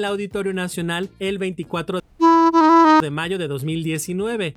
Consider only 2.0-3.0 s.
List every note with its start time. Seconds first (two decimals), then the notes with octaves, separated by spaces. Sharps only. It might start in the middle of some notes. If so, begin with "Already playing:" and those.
2.20 E4
2.53 E4
2.61 D#4
2.69 E4
2.85 D#4